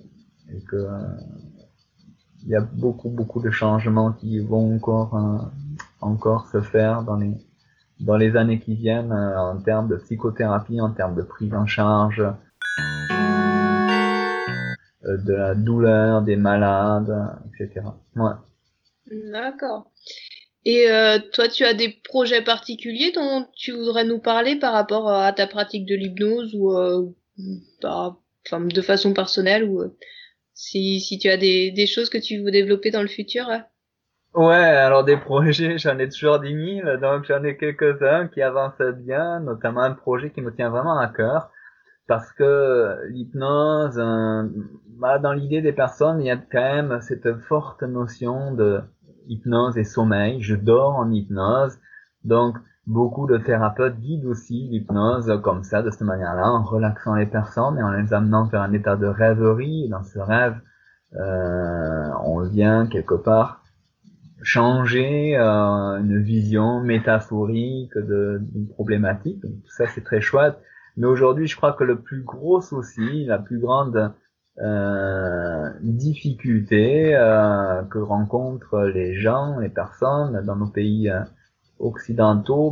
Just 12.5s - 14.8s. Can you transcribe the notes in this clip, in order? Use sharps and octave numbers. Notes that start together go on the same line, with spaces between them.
F#6 G#6
D2 A6
G2 F3 G#3 A3 F#4
A4 A#4 G6 B6
B1